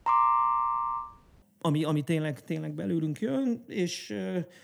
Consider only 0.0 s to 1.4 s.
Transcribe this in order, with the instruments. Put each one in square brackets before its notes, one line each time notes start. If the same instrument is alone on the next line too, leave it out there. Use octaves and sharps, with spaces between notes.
[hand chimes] A#5 C6 D6